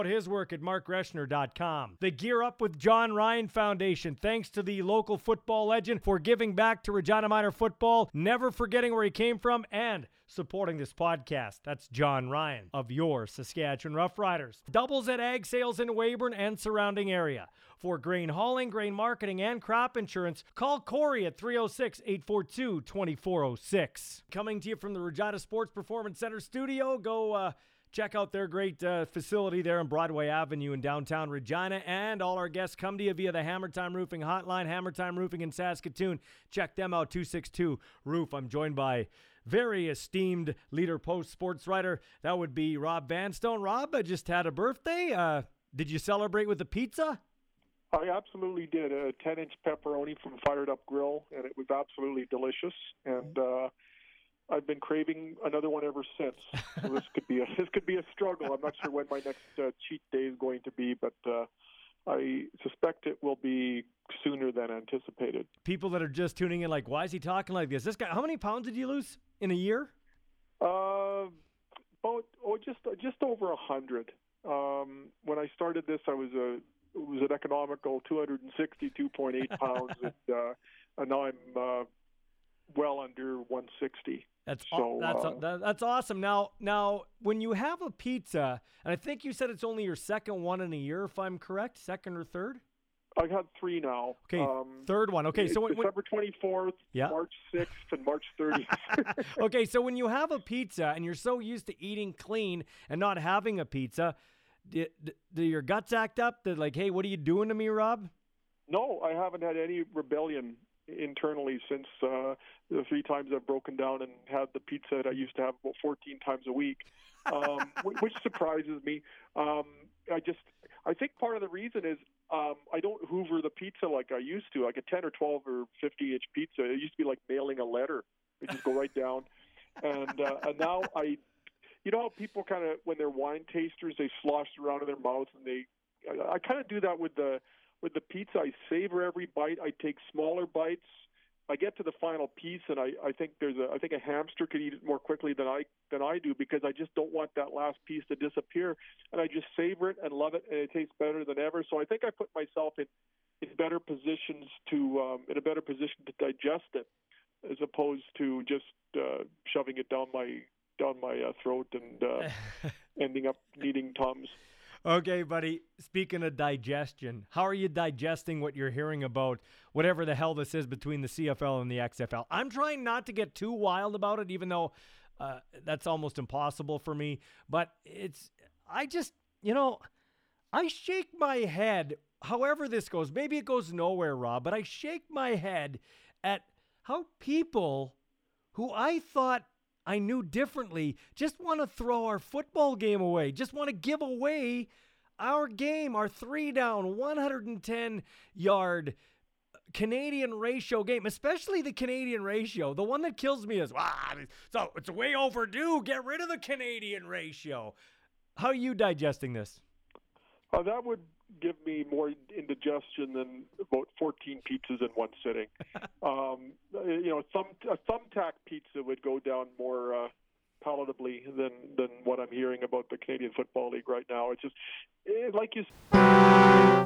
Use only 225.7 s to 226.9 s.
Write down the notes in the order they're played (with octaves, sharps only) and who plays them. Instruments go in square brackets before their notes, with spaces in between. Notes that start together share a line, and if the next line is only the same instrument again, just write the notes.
[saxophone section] C3 F#3 [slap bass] G3 [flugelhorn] G4 [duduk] B4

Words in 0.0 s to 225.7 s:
his work at markgreshner.com. The Gear Up with John Ryan Foundation. Thanks to the local football legend for giving back to Regina Minor football, never forgetting where he came from, and supporting this podcast. That's John Ryan of your Saskatchewan Roughriders. Doubles at ag sales in Weyburn and surrounding area. For grain hauling, grain marketing, and crop insurance, call Corey at 306 842 2406. Coming to you from the Regina Sports Performance Center studio. Go uh, check out their great uh, facility there on Broadway Avenue in downtown Regina. And all our guests come to you via the Hammer Time Roofing hotline, Hammer Time Roofing in Saskatoon. Check them out, 262 Roof. I'm joined by very esteemed leader post sports writer. That would be Rob Vanstone. Rob I just had a birthday. Uh, did you celebrate with a pizza? I absolutely did a 10 inch pepperoni from Fired Up Grill, and it was absolutely delicious. And uh, I've been craving another one ever since. So this could be a this could be a struggle. I'm not sure when my next uh, cheat day is going to be, but uh, I suspect it will be sooner than anticipated. People that are just tuning in, like, why is he talking like this? This guy, how many pounds did you lose in a year? Uh, about oh, just just over a hundred. Um, when I started this, I was a it was an economical 262.8 pounds, and, uh, and now I'm uh, well under 160. That's so, that's uh, that, that's awesome. Now now when you have a pizza, and I think you said it's only your second one in a year, if I'm correct, second or third. I had three now. Okay, Um, third one. Okay, so when, December 24th, Yeah. March 6th, and March 30th. okay, so when you have a pizza and you're so used to eating clean and not having a pizza, do, do your guts act up? That like, hey, what are you doing to me, Rob? no, I haven't had any rebellion internally since uh, the three times I've broken down and had the pizza that I used to have about 14 times a week, um, which surprises me. Um, I just, I think part of the reason is um, I don't hoover the pizza like I used to, like a 10 or 12 or 50 inch pizza. It used to be like mailing a letter. It just go right down, and uh, and now I, you know how people kind of when they're wine tasters they slosh around in their mouth and they, I, I kind of do that with the with the pizza. I savor every bite. I take smaller bites. I get to the final piece, and I, I think there's a I think a hamster could eat it more quickly than I than I do because I just don't want that last piece to disappear, and I just savor it and love it, and it tastes better than ever. So I think I put myself in in better positions to um, in a better position to digest it, as opposed to just uh, shoving it down my down my uh, throat and uh, ending up needing tums. Okay, buddy. Speaking of digestion, how are you digesting what you're hearing about whatever the hell this is between the CFL and the XFL? I'm trying not to get too wild about it, even though uh, that's almost impossible for me. But it's, I just, you know, I shake my head. However, this goes, maybe it goes nowhere, Rob, but I shake my head at how people who I thought I knew differently. Just want to throw our football game away. Just want to give away our game, our three down, 110 yard Canadian ratio game, especially the Canadian ratio. The one that kills me is, ah, so it's way overdue. Get rid of the Canadian ratio. How are you digesting this? Uh, that would give me more indigestion than about 14 pizzas in one sitting. um, you know, thumb, a thumbtack pizza would go down more uh, palatably than than what I'm hearing about the Canadian Football League right now. It's just, it, like you